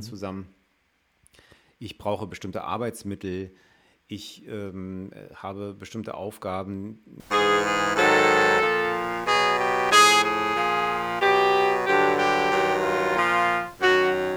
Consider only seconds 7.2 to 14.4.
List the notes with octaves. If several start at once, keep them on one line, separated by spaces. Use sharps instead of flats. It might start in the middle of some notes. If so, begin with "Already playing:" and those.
G#2 E3 G#4
G#4
G#2 D#3 F#3 A4
A#2 F3
B2 F#3 G#4
G4
A2 F3 G#4
G#4
A#2 F3
B2 F#3 G4
G2 D3 F#3 G4
G4
G2 D#3 F#3
F4
A#2 F3
F#2 D#3 F#3 F#4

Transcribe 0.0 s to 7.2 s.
zusammen. Ich brauche bestimmte Arbeitsmittel. Ich ähm, habe bestimmte Aufgaben.